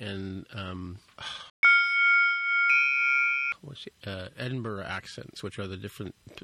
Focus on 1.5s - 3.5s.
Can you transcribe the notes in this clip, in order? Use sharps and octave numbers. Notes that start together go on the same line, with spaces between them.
F6 C#7
D7 D#7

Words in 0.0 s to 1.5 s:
and um,